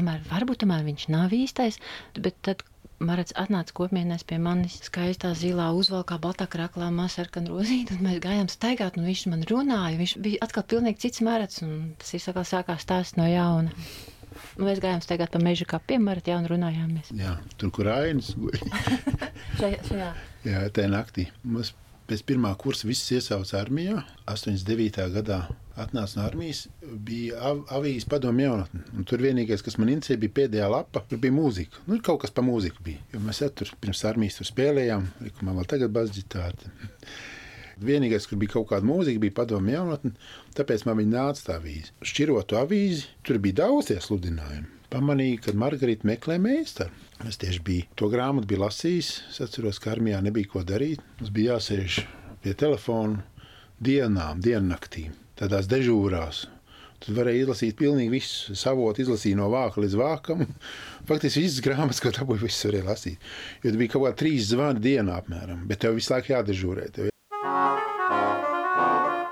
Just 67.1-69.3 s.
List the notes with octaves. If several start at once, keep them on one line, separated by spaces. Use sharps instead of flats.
G#4
C#3 F#3 C#4 F#4
F#4
G#4
A4
G#4
F#4
G#2 G#3 C#4 F4
F4
D4
F4
F#4
F2 D3 F3 B3
D4
F4